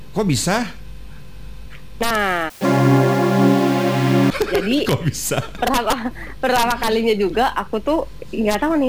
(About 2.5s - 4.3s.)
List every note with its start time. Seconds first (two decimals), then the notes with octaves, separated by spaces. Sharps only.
2.61 C3 G3 C#4 F4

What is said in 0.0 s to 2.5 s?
kok bisa? Nah,